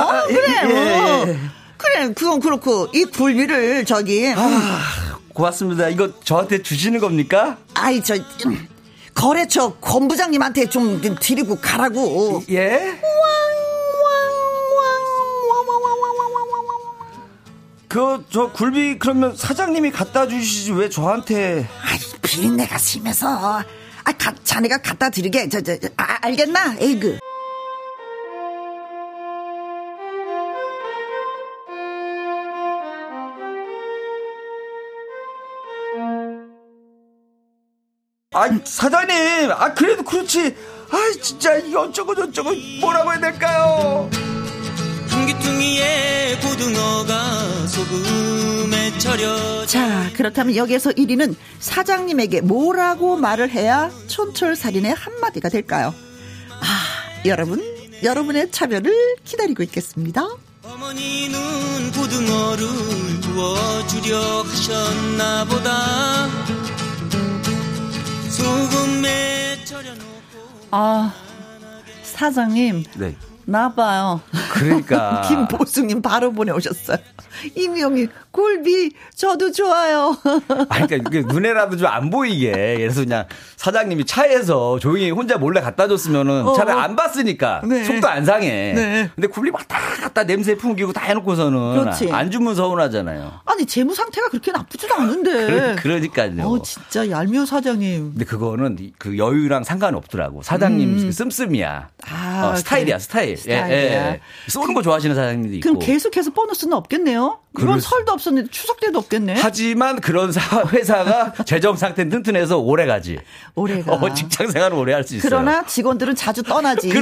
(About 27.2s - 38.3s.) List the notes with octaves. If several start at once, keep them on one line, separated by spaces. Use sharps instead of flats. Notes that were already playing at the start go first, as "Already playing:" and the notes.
Already playing: C5
A#4
F4
F4
F4
G4
F4
C5
A#4
C5
F4
F4
D#4
C4
G4
A#4
A#4
C5
C5
A#4
A#3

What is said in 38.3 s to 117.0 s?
아, 사장님! 아, 그래도 그렇지. 아, 진짜, 이 어쩌고 저쩌고 뭐라고 해야 될까요? 한기퉁이에 고등어가 소금에 절여 자, 그렇다면 여기에서 1위는 사장님에게 뭐라고 말을 해야 촌철살인의 한마디가 될까요? 아, 여러분, 여러분의 참여를 기다리고 있겠습니다. 어머니는 고등어를 구워주려 하셨나 보다 소금에 절여놓고 아, 사장님, 네. 나봐요. 그러니까. 김보숙님 바로 보내오셨어요. 이명희, 굴비, 저도 좋아요. 아니, 그러니까 눈에라도 좀 안 보이게. 그래서 그냥 사장님이 차에서 조용히 혼자 몰래 갖다 줬으면은 어. 차라리 안 봤으니까 네. 속도 안 상해. 네. 근데 굴리 왔다 갔다 냄새 풍기고 다 해놓고서는 그렇지. 안 주면 서운하잖아요. 아니, 재무 상태가 그렇게 나쁘지도 않은데. 그러, 그러니까요. 어, 진짜 얄미워, 사장님. 근데 그거는 이- 그 여유랑 상관없더라고. 사장님 그 씀씀이야. 음. 아, 어, 스타일이야, 그래. 스타일. 스타일이야. 예, 예. 쏘는 거 좋아하시는 사장님도 있고. 그럼 계속해서 보너스는 없겠네요? 수- 설도 없었는데 추석 때도 없겠네? 하지만 그런 사- 회사가 재정 상태는 튼튼해서 오래 가지. 오래 가. 어, 직장 생활을 오래 할 수 있어요. 그러나 직원들은 자주 떠나지.